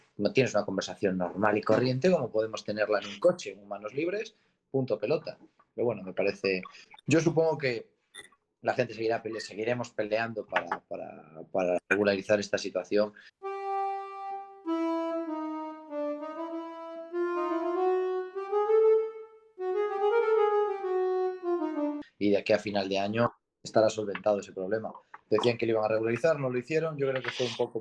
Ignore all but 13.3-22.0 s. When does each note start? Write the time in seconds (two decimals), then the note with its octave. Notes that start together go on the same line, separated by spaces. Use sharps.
13.44 G4
14.67 E4
15.28 D#4
15.90 D4
16.21 D#4
16.37 E4
16.52 E4
17.13 F4
17.36 D#4
17.50 E4
17.62 F4
17.75 F#4
18.36 G4
18.52 G#4
18.67 A4
18.83 A4
19.59 F#4
19.75 G#4
19.90 G4
20.01 G#4
20.11 A#4
20.21 A4
20.37 G#4
20.51 G#4
20.68 G4
20.83 F#4
21.44 F4
21.60 D#4
21.76 D4